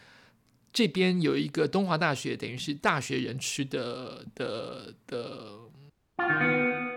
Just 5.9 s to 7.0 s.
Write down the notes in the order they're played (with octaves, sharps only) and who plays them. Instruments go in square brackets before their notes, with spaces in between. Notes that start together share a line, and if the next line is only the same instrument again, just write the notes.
[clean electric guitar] F4
D#3
B3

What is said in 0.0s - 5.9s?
这边有一个东华大学，等于是大学人吃的的的